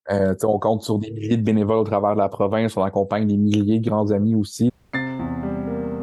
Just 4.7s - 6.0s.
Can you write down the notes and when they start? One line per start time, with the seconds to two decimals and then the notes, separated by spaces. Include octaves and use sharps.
4.93 C3 A6 C7
5.19 E2
5.43 G3
5.67 A#3